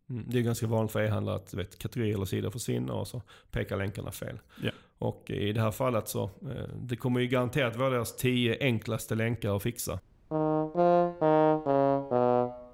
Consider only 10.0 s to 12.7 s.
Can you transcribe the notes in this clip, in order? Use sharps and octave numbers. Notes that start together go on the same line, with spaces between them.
D#3
F3
D#3
C#3
B2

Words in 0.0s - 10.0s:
Mm. Det är ganska vanligt för e-handlare att vet, kategorier eller sidor försvinner och så pekar länkarna fel. Ja. Och i det här fallet så, eh, det kommer ju garanterat vara deras tio enklaste länkar att fixa.